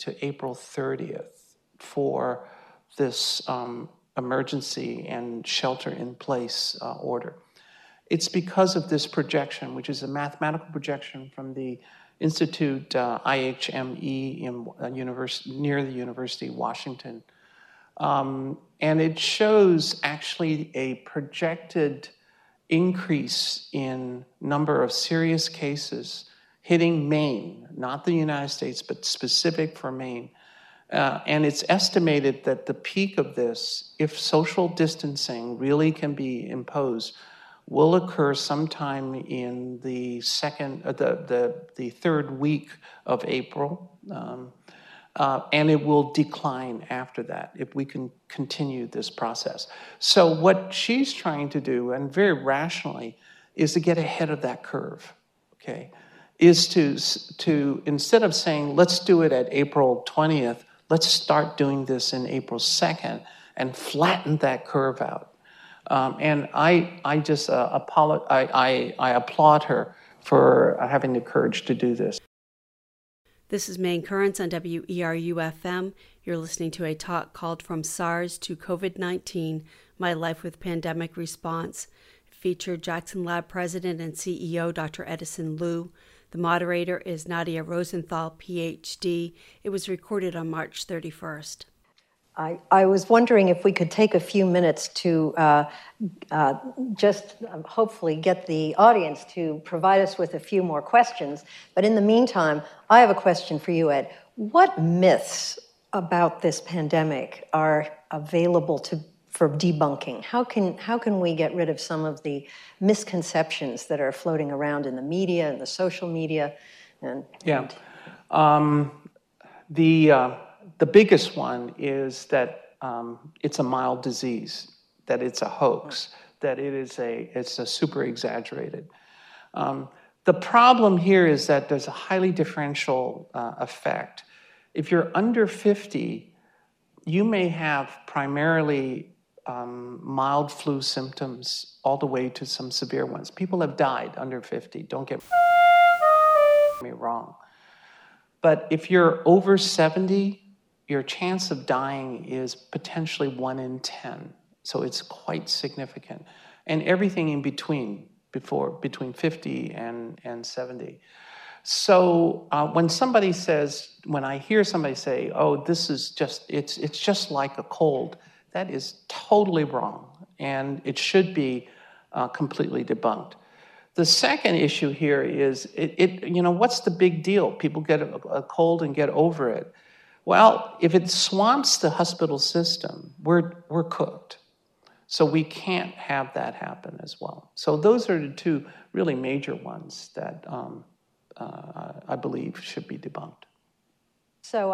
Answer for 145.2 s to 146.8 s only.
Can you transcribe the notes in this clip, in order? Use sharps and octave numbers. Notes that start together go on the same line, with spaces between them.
F5
D#5
D5